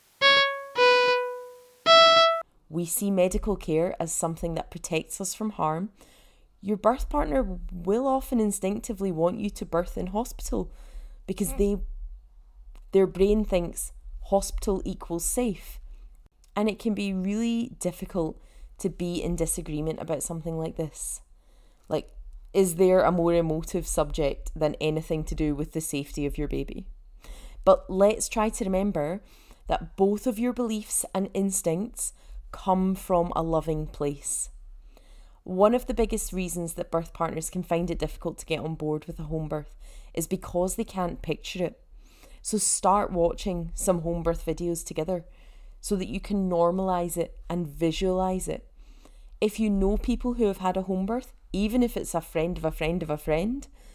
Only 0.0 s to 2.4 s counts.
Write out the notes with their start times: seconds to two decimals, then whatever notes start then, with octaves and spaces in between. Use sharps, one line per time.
0.22 C#5
0.77 B4
1.86 E5